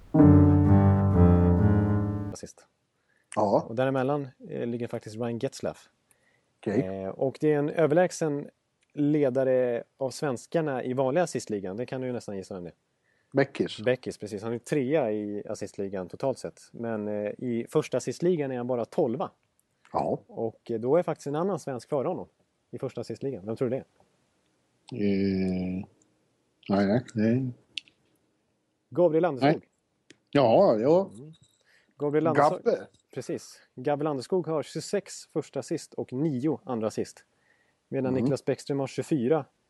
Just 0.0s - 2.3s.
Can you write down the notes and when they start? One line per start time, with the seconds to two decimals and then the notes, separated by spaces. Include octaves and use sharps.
0.14 D#3
0.19 F#2 D3
0.65 G2
1.12 F2
1.58 G#2